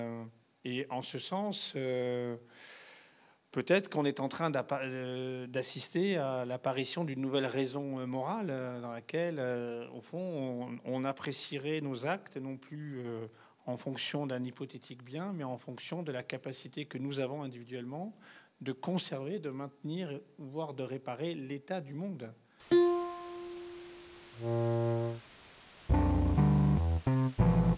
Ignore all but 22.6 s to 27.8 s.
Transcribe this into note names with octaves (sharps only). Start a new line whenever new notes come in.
F4
A#2
B1 F2 D4
D2 D3 G3
E2
C3
G#1 B2 E3 F3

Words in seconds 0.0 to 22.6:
et en ce sens, peut-être qu'on est en train euh, d'assister à l'apparition d'une nouvelle raison euh, morale euh, dans laquelle, au fond, on, apprécierait nos actes non plus en fonction d'un hypothétique bien, mais en fonction de la capacité que nous avons individuellement de conserver, de maintenir, voire de réparer l'état du monde.